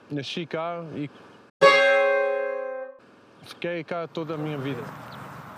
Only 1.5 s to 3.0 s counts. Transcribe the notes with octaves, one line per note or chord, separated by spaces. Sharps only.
C4 G#4 C#5